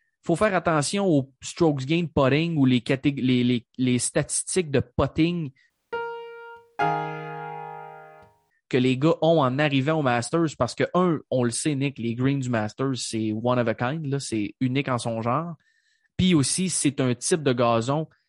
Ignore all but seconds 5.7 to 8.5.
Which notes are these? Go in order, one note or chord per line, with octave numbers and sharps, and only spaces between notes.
A#4
D#3 G#4 F5 G#5